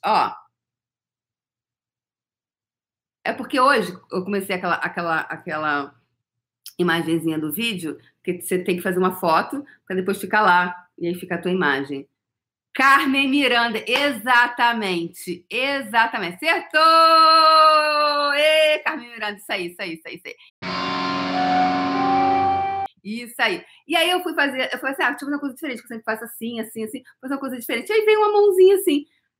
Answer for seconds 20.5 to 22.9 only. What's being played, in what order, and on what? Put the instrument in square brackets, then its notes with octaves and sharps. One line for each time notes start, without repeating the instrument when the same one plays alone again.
[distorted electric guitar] F#2 F4
[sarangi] F#5
G4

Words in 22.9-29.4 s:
isso aí. E aí eu fui fazer, eu falei assim, ah, fazer uma coisa diferente, que eu sempre faço assim, assim, assim, fazer uma coisa diferente. Aí veio uma mãozinha assim.